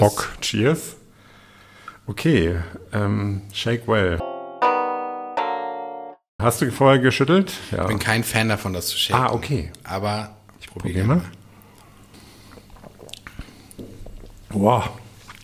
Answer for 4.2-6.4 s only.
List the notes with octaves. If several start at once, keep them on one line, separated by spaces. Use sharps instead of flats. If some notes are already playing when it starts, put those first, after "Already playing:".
Already playing: C3 F3 C#4
D#3 G3 B3
D3 F#3 A#3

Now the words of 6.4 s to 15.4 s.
Hast du vorher geschüttelt? Ja. Ich bin kein Fan davon, das zu shaken. Ah, okay. Aber ich probiere mal. Wow.